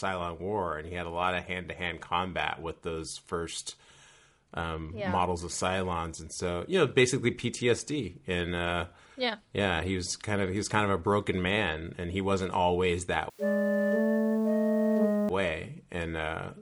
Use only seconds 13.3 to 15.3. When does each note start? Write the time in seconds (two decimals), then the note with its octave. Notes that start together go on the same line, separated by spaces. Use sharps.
13.40 G#3 D5
13.93 A3
14.45 D#5
14.98 G#3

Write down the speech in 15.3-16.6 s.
way, and uh,